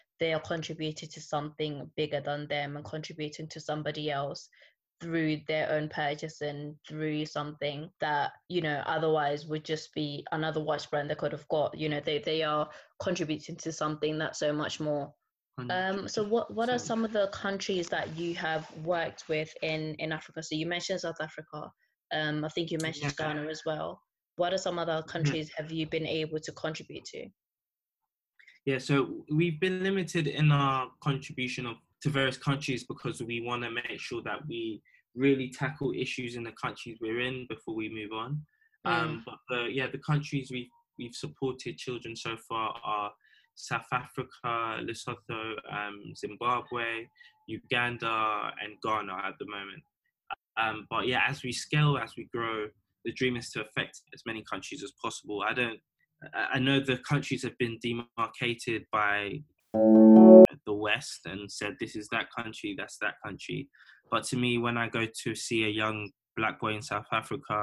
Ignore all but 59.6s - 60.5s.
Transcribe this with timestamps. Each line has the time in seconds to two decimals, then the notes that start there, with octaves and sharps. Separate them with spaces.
59.74 A2
59.95 A3
60.16 F#3